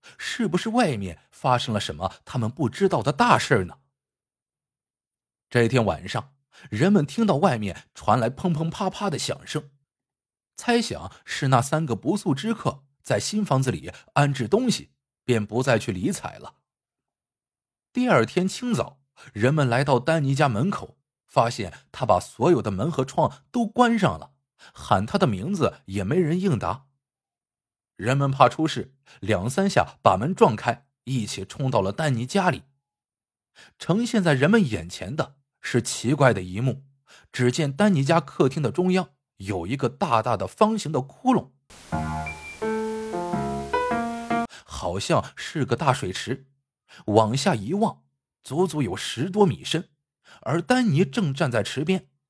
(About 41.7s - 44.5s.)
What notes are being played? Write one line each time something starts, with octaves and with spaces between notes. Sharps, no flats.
D#2
D7
A3
F3
C#2
B4
A#3
A#3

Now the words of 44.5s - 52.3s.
好像是个大水池，往下一望，足足有十多米深。而丹尼正站在池边，